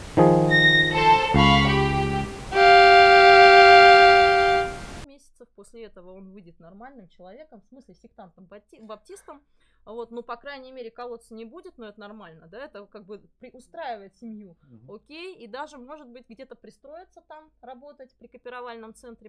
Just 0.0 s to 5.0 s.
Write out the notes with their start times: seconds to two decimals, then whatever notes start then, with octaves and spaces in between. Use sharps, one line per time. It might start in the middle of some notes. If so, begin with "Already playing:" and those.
0.17 D#3 F3 G#4
0.50 A#6
0.93 A4 C5 A5
1.34 C#2 F5 B5 C#6
1.66 G4
2.54 G4 F5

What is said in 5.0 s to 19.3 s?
месяцев, после этого он выйдет нормальным человеком, в смысле сектантом баптистом, вот, ну, по крайней мере, колоться не будет, но это нормально, да, это как бы устраивает семью, угу. окей, и даже, может быть, где-то пристроиться там, работать при копировальном центре